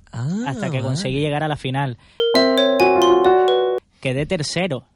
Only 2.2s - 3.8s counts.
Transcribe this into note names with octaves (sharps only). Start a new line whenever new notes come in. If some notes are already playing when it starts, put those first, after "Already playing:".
Already playing: A#4
C4 E5
C#5
F#4 G#5
F4
C6
F#4
F#4 D5
B4